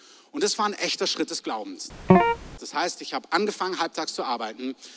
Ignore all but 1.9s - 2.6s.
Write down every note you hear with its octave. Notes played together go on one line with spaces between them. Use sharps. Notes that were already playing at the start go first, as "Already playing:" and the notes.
F#3
F4
A#4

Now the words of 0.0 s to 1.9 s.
Und das war ein echter Schritt des Glaubens.